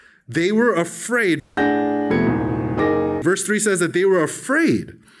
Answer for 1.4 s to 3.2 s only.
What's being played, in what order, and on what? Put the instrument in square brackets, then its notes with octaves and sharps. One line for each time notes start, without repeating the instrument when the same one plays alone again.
[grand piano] A2 D4 G#4 F#5 G6 A#6
F2 C3 A3 B3 G#6 C#7
D#1 C2 G#2
F#1 D#4 G#4 A#4 D6 A#6